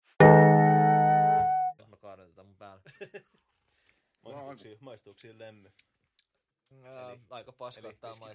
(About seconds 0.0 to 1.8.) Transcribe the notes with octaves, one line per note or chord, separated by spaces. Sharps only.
D#3 G#3 D#4 A4 F#5 A#6